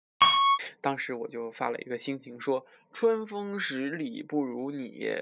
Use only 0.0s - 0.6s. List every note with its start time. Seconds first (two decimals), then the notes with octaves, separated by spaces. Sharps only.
0.22 C#6